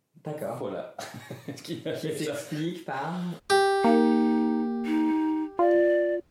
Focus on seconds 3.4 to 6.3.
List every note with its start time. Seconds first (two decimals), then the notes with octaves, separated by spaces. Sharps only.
3.50 G4
3.84 A#3 D#4
4.86 D#4
5.59 F4 D5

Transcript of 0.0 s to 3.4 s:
D'accord. Voilà. qui s'explique par.